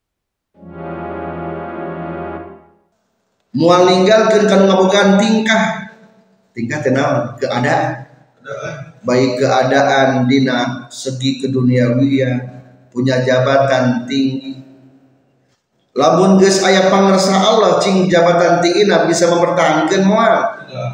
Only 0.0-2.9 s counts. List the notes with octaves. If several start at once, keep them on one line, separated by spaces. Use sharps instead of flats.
E2 F3 G3 G#3 C#4